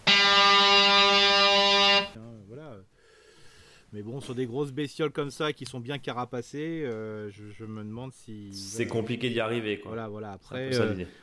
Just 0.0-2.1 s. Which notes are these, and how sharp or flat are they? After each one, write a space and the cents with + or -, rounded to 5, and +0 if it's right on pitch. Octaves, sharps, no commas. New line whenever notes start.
G3 +30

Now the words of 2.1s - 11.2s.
Hein, voilà. Mais bon, sur des grosses bestioles comme ça qui sont bien carapacées, euh, je, me demande si. C'est compliqué d'y arriver, quoi. Voilà, voilà. Après, euh,